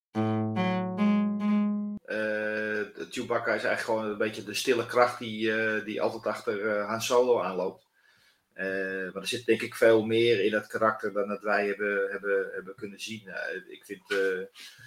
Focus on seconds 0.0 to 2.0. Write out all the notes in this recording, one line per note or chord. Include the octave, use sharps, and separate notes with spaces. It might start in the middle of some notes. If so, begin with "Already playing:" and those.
A2
F#3
G#3
G#3